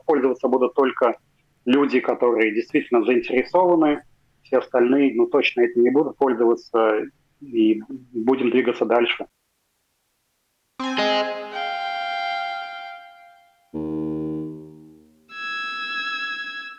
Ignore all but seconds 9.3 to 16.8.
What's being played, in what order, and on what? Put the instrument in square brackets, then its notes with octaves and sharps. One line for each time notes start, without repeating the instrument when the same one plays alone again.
[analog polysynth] C4 G#5
[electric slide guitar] G#4 D#5
[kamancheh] F5 G5
[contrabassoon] D#2
[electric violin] E6 G#6